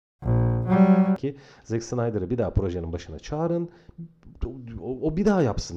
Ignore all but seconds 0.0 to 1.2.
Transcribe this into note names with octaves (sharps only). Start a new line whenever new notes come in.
A#1
F#3 G3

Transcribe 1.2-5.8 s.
ki Zack Snyder'ı bir daha projenin başına çağırın. O, o bir daha yapsın